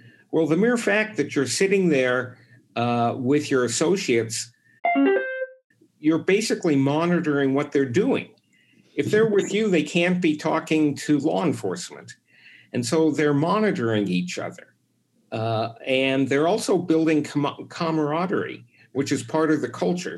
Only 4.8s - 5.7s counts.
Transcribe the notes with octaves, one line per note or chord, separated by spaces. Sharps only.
F5
C#4
G4
C5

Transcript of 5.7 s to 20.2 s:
you're basically monitoring what they're doing. If they're with you, they can't be talking to law enforcement. And so they're monitoring each other. Uh, and they're also building com- camaraderie, which is part of the culture.